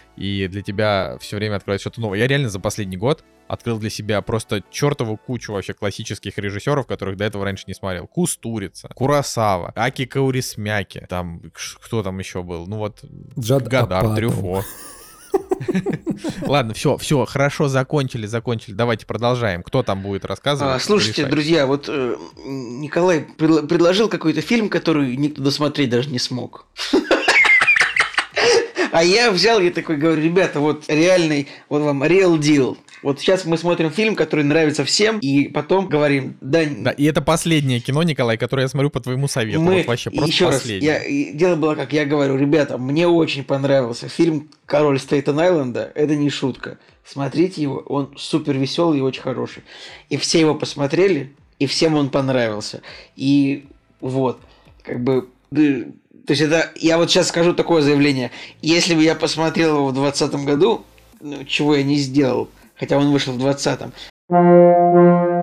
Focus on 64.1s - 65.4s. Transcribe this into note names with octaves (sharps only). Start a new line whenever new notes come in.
F3
F3